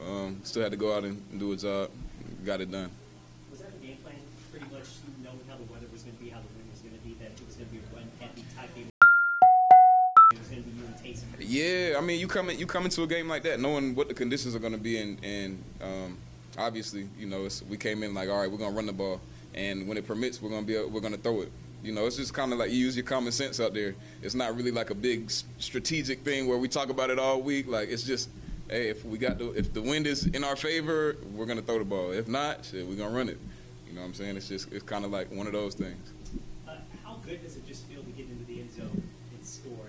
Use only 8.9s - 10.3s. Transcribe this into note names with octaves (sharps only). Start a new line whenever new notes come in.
F6
F#5
F#5
E6